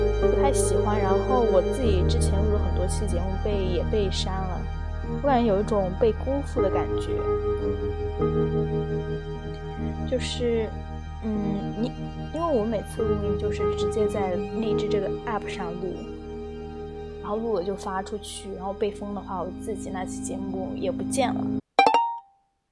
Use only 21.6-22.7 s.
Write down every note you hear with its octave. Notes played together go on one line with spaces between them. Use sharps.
G5
A5
A#5